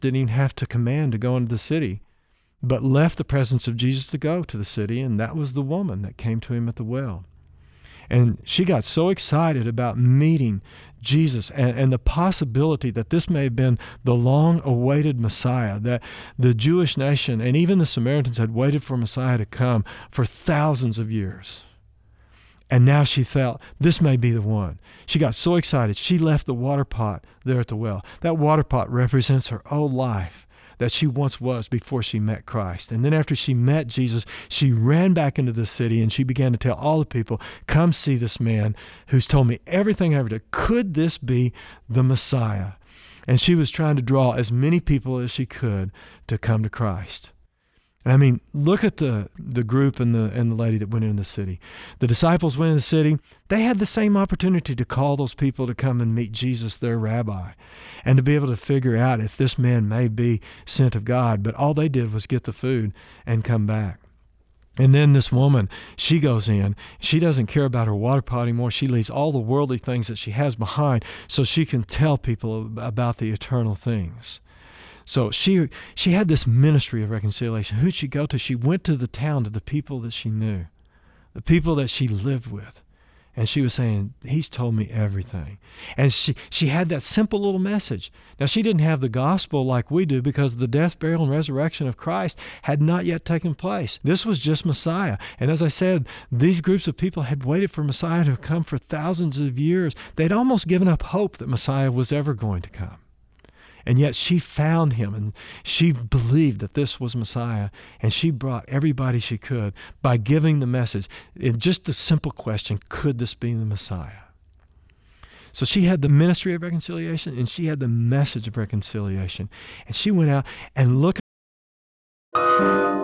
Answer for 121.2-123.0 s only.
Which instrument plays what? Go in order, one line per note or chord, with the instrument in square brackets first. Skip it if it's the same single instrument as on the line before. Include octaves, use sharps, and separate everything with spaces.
[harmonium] F4 B4 D#5 [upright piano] D#6
[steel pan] G3 D4